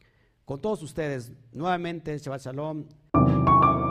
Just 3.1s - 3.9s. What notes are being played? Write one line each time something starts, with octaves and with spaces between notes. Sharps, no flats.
E2 C3 D#3 F#3 D6
C#6
D6